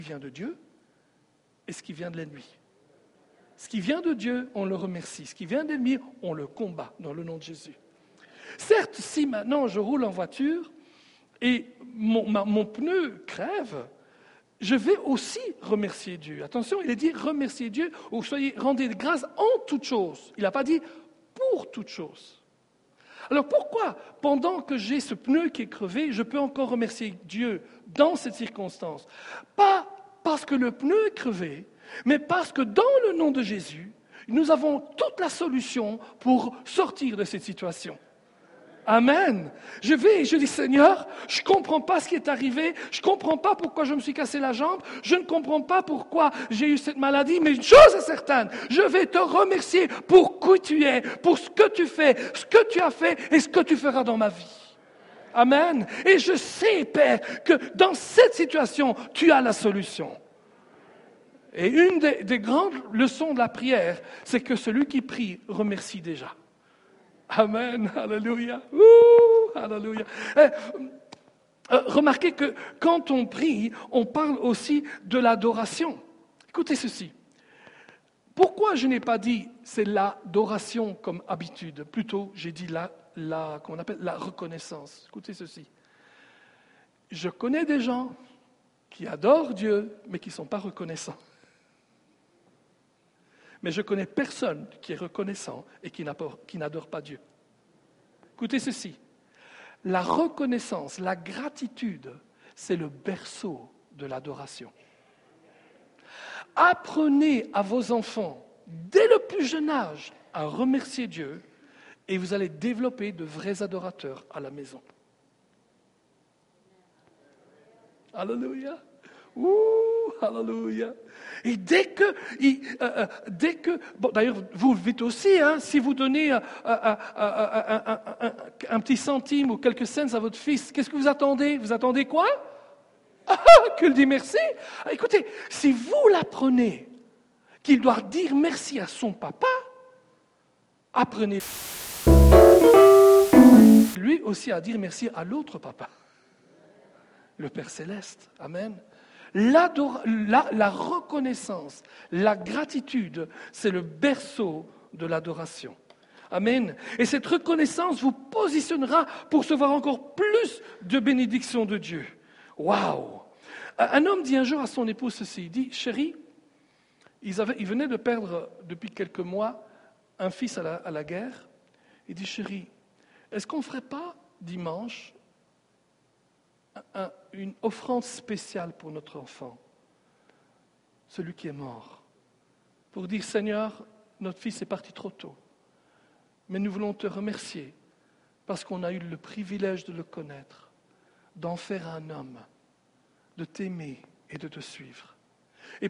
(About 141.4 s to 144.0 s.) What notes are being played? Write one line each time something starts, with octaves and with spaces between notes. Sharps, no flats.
C#2 E4
F4 F#4 A4 C#5 D#5 E5
E4 A#4
G4 E5
B3 C4 D#4 E4
A3 C#4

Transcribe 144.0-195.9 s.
lui aussi à dire merci à l'autre papa, le Père céleste. Amen la, reconnaissance, la gratitude, c'est le berceau de l'adoration. Amen. Et cette reconnaissance vous positionnera pour recevoir encore plus de bénédictions de Dieu. Waouh Un homme dit un jour à son épouse ceci, il dit, chérie, il venait de perdre depuis quelques mois un fils à la, à la guerre. Il dit, chérie, est-ce qu'on ne ferait pas dimanche une offrande spéciale pour notre enfant, celui qui est mort, pour dire Seigneur, notre fils est parti trop tôt, mais nous voulons te remercier parce qu'on a eu le privilège de le connaître, d'en faire un homme, de t'aimer et de te suivre. Et